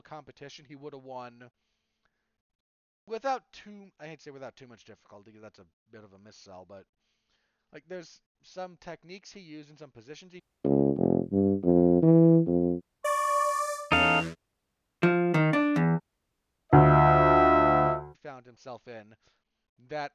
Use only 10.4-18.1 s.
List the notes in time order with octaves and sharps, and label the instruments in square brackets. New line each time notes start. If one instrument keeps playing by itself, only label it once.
[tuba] C#2
F1
G2
F2
E3
F2
[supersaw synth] D5 [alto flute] C#6
[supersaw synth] E2 [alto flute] C#4 [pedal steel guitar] D#4 A4 F5 [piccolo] F7
[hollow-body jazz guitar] F3
D#3
D4
E2
[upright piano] D2 [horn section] F4 D#5 E5